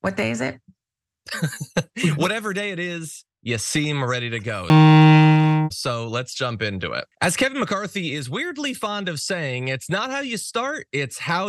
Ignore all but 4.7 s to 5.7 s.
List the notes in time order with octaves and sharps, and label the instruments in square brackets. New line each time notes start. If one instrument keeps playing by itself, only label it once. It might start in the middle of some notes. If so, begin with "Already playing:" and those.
Already playing: [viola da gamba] D#3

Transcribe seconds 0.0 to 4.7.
What day is it? Whatever day it is, you seem ready to go.